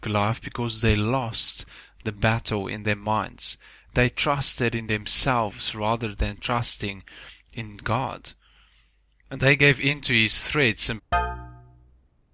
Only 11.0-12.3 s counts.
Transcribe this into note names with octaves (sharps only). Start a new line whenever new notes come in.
B1 F5 A5 D#6 G6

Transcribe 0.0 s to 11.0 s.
Goliath because they lost the battle in their minds. They trusted in themselves rather than trusting in God. And they gave in to his threats and